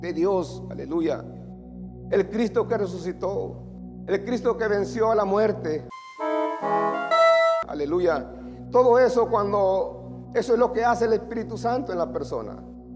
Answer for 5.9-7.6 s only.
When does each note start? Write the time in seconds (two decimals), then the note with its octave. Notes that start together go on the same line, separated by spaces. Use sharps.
5.91 C6
6.19 D#4 E4 A4
6.62 E3 G#3 C#4
6.93 F5
7.11 E5 A#5